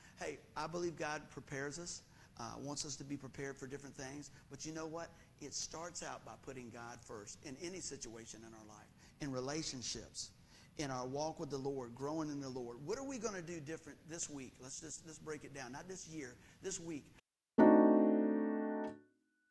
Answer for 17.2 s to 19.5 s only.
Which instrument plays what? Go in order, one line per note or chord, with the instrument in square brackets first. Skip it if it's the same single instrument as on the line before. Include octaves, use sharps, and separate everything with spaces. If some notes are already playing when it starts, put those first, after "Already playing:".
[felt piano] A3 C4 D4 D#4 F#4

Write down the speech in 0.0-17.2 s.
Hey, I believe God prepares us, uh, wants us to be prepared for different things. But you know what? It starts out by putting God first in any situation in our life, in relationships in our walk with the Lord, growing in the Lord. What are we going to do different this week? Let's just let's break it down. Not this year, this week.